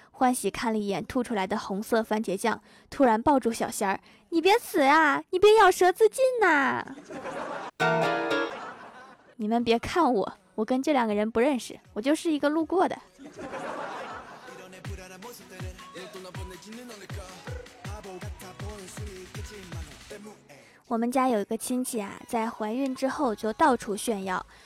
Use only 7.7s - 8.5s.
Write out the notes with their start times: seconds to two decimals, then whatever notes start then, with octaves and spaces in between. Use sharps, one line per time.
7.80 E3 F#3 A#3 A#4 F#5 A5
8.02 E4 G#4 A#4 D5 F5 G#5
8.30 D4 E4 A4 A#4 C#5